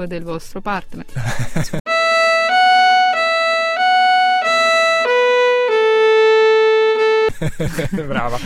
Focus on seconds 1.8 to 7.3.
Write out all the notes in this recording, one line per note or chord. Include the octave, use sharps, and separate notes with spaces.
E5
F#5
E5
F#5
E5
B4
A4
A4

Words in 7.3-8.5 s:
brava.